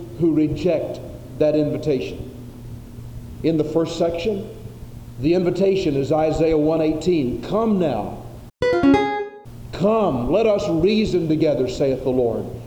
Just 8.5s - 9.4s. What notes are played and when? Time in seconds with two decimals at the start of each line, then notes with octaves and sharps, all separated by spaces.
8.62 B4
8.73 F4
8.83 C#4
8.94 G#4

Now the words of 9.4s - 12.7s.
come, let us reason together, saith the Lord.